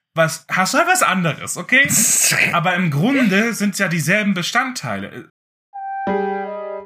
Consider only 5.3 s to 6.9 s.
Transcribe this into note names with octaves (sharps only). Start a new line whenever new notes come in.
G5
G3 G#4
D#5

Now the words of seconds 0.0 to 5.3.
was, hast du halt was anderes, okay? Aber im Grunde sind es ja dieselben Bestandteile.